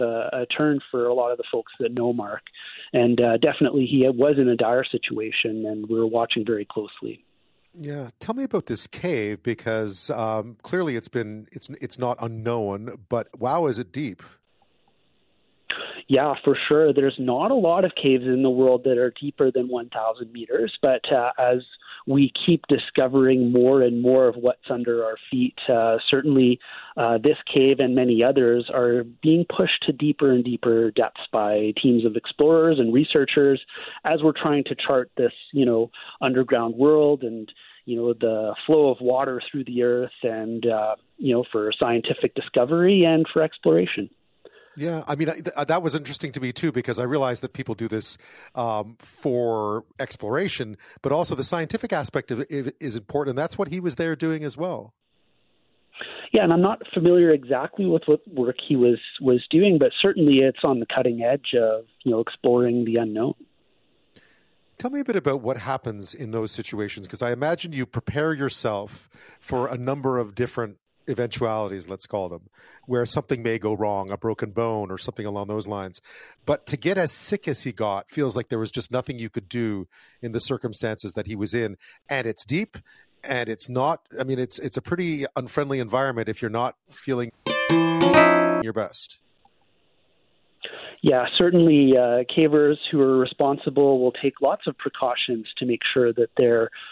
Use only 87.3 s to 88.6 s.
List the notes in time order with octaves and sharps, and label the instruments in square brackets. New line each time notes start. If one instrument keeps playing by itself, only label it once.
[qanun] C5 D5
E3 C5
F3 C#4
[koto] D#4 E4